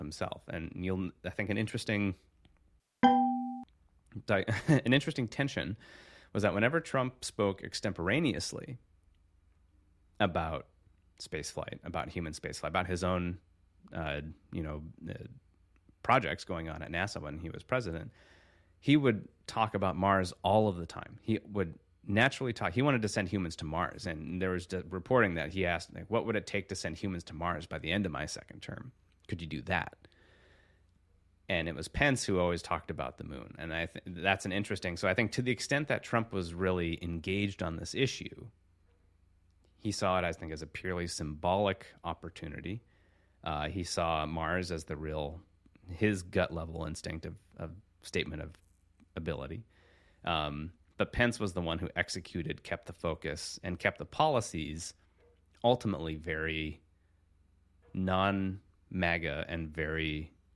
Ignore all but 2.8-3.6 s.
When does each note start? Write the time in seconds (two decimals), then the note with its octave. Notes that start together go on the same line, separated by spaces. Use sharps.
3.03 B3 G5